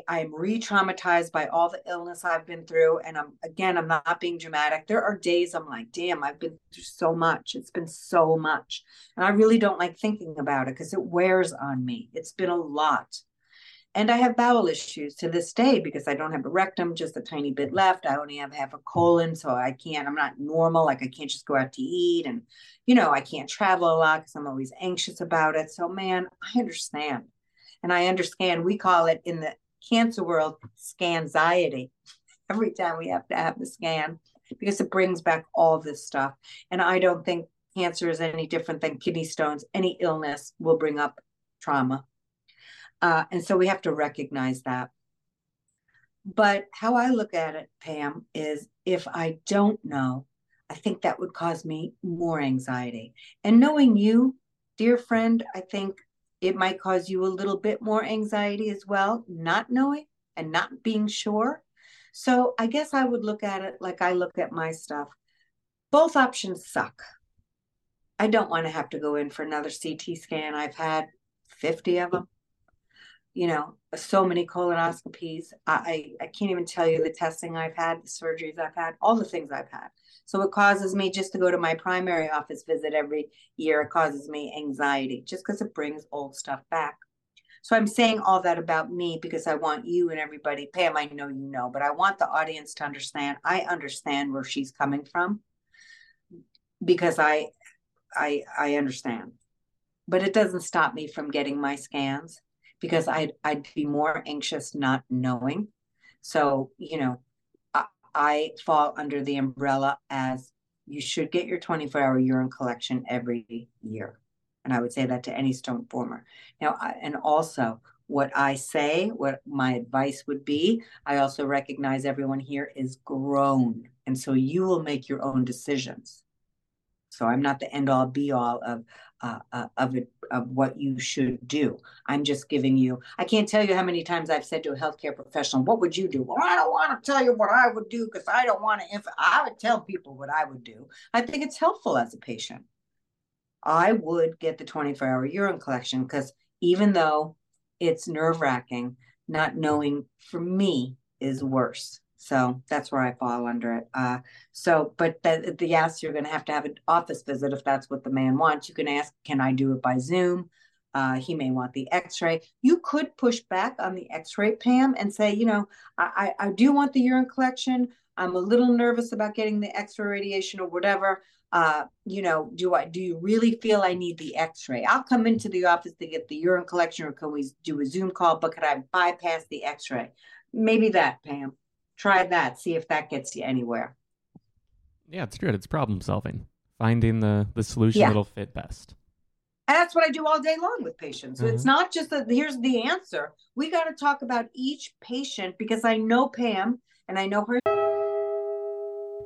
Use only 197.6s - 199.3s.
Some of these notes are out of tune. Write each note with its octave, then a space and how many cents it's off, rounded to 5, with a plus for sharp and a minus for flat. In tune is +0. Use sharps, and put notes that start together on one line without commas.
G#4 -35 E5 -25